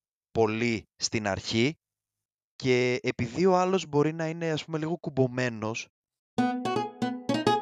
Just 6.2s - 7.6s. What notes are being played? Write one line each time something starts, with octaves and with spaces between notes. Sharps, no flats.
B3
F#4
G#4
B3
C#4
D#4
G#4